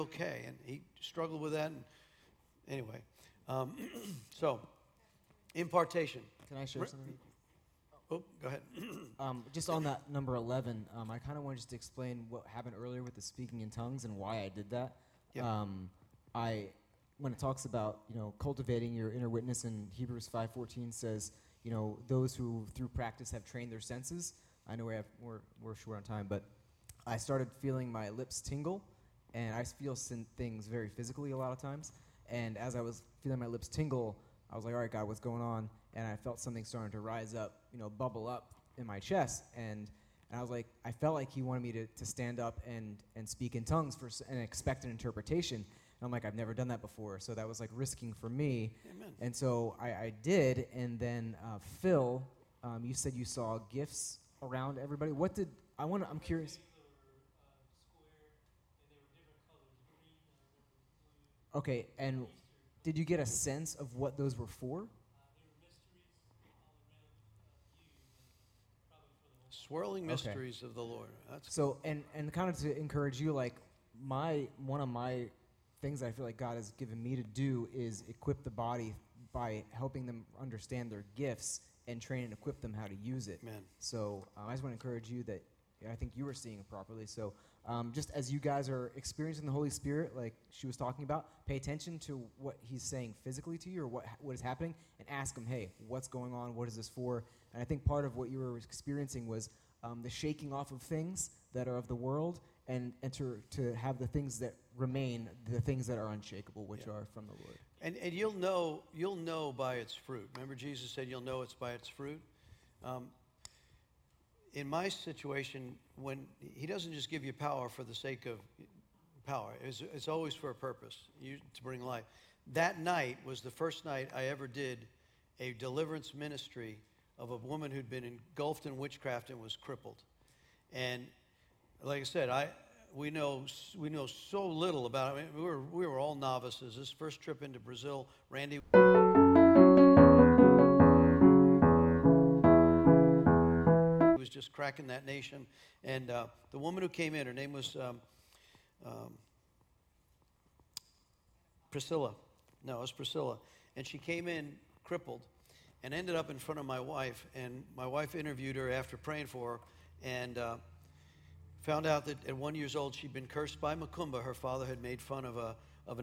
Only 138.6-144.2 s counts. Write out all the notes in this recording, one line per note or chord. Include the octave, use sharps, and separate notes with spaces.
F#3 B4
A4
F#2 A4
E4
F#3 C#4
C#4
E2 C#4
B3
C#3 F#3 B3
C#4
E2
C#3 F#3
E2
C#3 E3
E2 E4
C#3 E3
E2
E3
E4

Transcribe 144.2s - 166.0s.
was just cracking that nation. And uh, the woman who came in, her name was. Um, um, Priscilla. No, it was Priscilla. And she came in crippled and ended up in front of my wife. And my wife interviewed her after praying for her and uh, found out that at one years old she'd been cursed by Macumba. Her father had made fun of a, of a